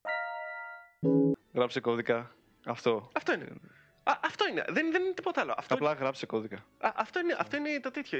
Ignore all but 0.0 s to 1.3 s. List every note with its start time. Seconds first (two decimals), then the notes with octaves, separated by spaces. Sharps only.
0.05 D#5 F5 A#5 F6 B6
1.03 D#3 E3 C#4 G#4 B4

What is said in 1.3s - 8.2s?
γράψε κώδικα αυτό Αυτό είναι. Α, αυτό είναι. Δεν, δεν είναι τίποτα άλλο. Αυτό, Απλά γράψε κώδικα α, αυτό, είναι, αυτό είναι το τέτοιο.